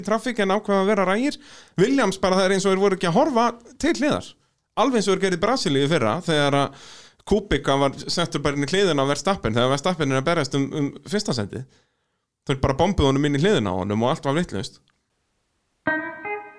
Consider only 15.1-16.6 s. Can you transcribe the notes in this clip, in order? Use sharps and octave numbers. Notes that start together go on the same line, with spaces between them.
D#4
E4
G#4